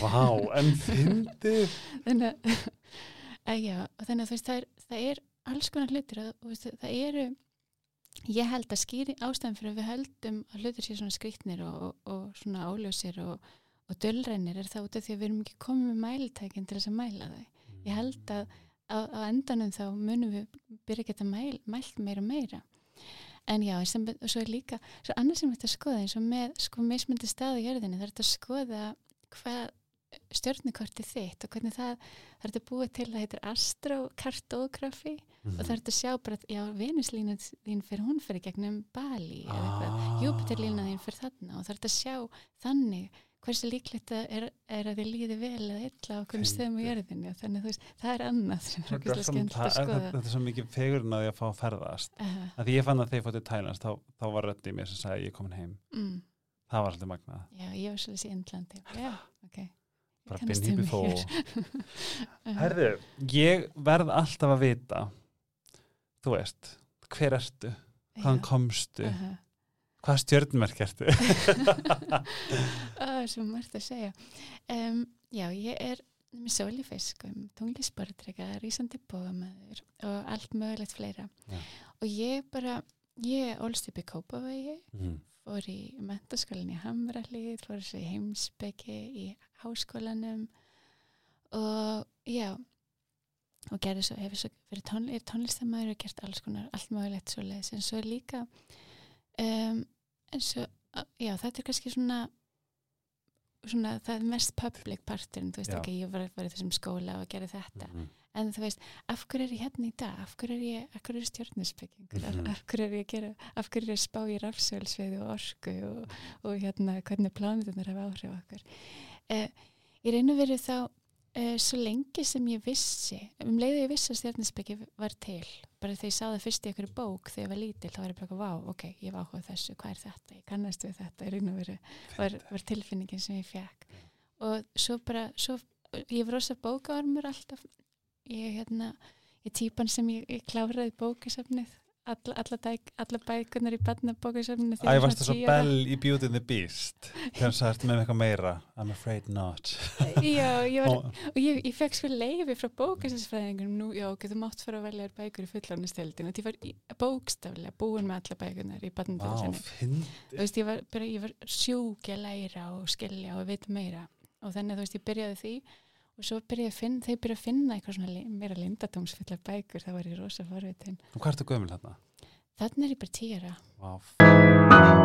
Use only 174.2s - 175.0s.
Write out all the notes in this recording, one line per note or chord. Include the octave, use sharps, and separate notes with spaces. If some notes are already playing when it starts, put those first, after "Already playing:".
Already playing: G#2 E3 G#6 B6
F#2 E3 D#6 F#6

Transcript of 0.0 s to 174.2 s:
Vá, en fyndið. Þannig að, að já, þannig að þú veist, það er, það er alls konar hlutir þú veist, það eru ég held að skýri ástæðan fyrir að við höldum að hlutir sér svona skrýtnir og, og, og svona óljósir og, og dölrænir er það út af því að við erum ekki komið með mælitækin til þess að mæla þau. Ég held að á, á endanum þá munum við byrja að geta mæl, mælt meira og meira en já, sem, og svo er líka svo annars sem þetta skoða eins og með sko mismundi stað í jörðinni, það er þetta að skoða hvað stjórnukortið þitt og hvernig það, það er þetta búið til að heitir astrokartografi Mhm. og það er þetta að sjá bara, já, Venuslínan þín fyrir hún fyrir gegnum Bali eða Ah. eitthvað, Júpiterlínan þín fyrir þarna og það er þetta að sjá þannig hversu líklegt er, er að þið líði vel eða illa á hvernig stöðum jörðinni. Og þannig þú veist, það er annað sem er okkur skemmt að skoða. þetta er svo mikið fegurinn að ég að fá að ferðast. Uh, að því ég fann að þegar ég fótt í Thailands þá, þá var rödd í mér sem sagði ég er komin heim. Mm, það var alltaf magnað. Já, ég var svolítið í Indlandi. Já, ok. Ég bara binn við hýpi mig þó. Herðu, ég verð alltaf að vita þú veist, hver ertu? Hvaðan komstu, aha. Hvað stjörnmerk ertu Það er svo margt að segja um, Já, ég er með sól í fiskum, tunglisborðrega rísandi bóðamæður og allt mögulegt fleira Já. og ég bara, ég ólst upp í Kópavegi mm. fór í mentaskólan í Hamralið, fór þessu í heimsbyggi í háskólanum og já og gerði svo, hefur svo verið tón, er tónlistamæður og gert alls konar, allt mögulegt svo leiðis, en svo líka um, en svo já, þetta er kannski svona svona, það er mest public parturinn, þú veist Já. ekki, ég var, var í þessum skóla og gerði þetta Mm. en þú veist, af hverju er ég hérna í dag af hverju er ég, af hverju er stjórnusbyggingur Mhm. af hverju er ég að gera, af hverju er ég spá í rafsölsveiði og orku og, og hérna hvernig plánutunar hafa áhrif okkur eh, ég reyna verið þá eh, svo lengi sem ég vissi um leiðu ég vissi að stjórnusbyggi var til bara þegar ég sá það fyrst í einhverju bók þegar ég var lítil, þá var ég bara, eitthvað, vá, ok, ég var áhugað þessu, hvað er þetta, ég kannast við þetta ég reyna verið, var, var tilfinningin sem ég fekk og svo bara svo, ég var rosa bókaormur alltaf. Ég hérna ég típan sem ég, ég kláraði bókasafnið alla, alla, alla bækunar í barnabókasafninu Æ, varst það svo Bell í Beauty and the Beast þegar það ert með eitthvað meira? I'm afraid not. Já, ég var, og, ég, ég fekk svo leifi frá bókasinsfræðingunum nú, já, ok, þú mátt fara að velja bækur í fullorðnistildin og ég var bókstaflega búin með alla bækunar í fyndi þú veist, ég var, var sjúk að læra og skilja og vita meira. Og þannig, þú veist, ég byrjaði því og svo byrjaði að finna, þegar ég byrjaði að finna eitthvað svona meira lindatómsfullar bækur, það var ég rosa forvitin. Og hvað ertu gömul þarna? Þannig er ég bara